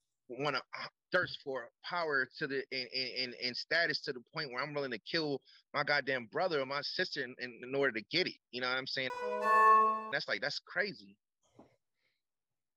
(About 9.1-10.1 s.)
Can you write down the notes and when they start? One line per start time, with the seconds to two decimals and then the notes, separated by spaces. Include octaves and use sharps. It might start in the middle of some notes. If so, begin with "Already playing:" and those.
Already playing: B4
9.22 G#3
9.41 A3 A5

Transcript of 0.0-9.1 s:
want to uh, thirst for power to the and, and, and status to the point where I'm willing to kill my goddamn brother or my sister in, in, in order to get it. You know what I'm saying?